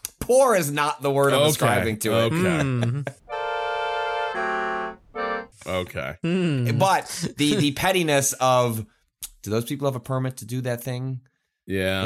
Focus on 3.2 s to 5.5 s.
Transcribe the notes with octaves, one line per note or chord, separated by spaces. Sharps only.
A4 A#4 C5 D5 F5
F#3 A3 C4 F#4 G4
G3 A#3 C4 A4 D5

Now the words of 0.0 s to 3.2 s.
Poor is not the word I'm Okay, ascribing to it. Okay, Mm.